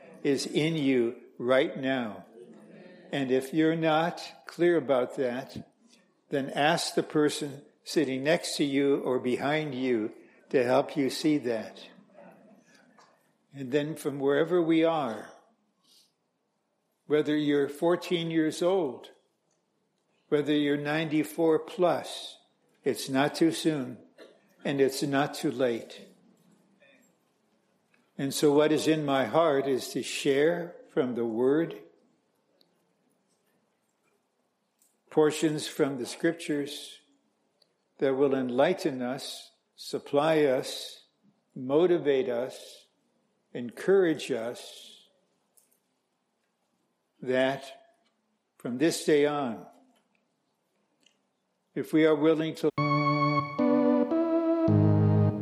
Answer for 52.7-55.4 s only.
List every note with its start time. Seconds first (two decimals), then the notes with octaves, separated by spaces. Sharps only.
52.78 D3 C#6
53.59 B3 D4
54.11 E4
54.68 G#2 D#3